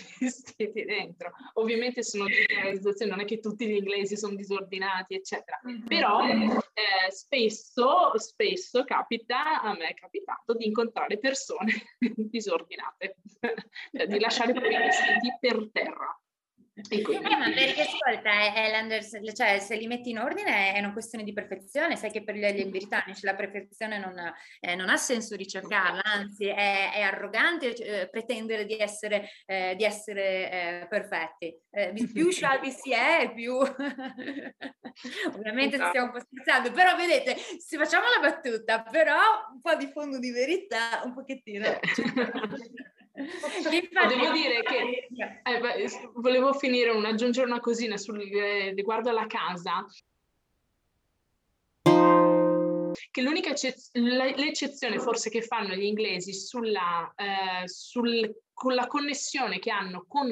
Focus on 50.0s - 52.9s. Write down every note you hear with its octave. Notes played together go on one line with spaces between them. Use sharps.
F3 D#4 C5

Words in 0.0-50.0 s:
vestiti dentro. Ovviamente sono generalizzazioni, non è che tutti gli inglesi sono disordinati, eccetera, mm-hmm. però eh, spesso, spesso capita, a me è capitato di incontrare persone disordinate, cioè di lasciare i propri vestiti per terra. Eh, ma perché ascolta, Elanders, cioè se li metti in ordine è una questione di perfezione, sai che per gli, gli britannici la perfezione non, eh, non, ha senso ricercarla, anzi è, è arrogante eh, pretendere di essere, eh, di essere eh, perfetti. Più scialbi si è, più... Ovviamente esatto. stiamo un po' scherzando, però vedete, se facciamo la battuta, però un po' di fondo di verità, un pochettino. Infatti, Devo dire che eh, beh, volevo finire un aggiungere una cosina sul, eh, riguardo alla casa,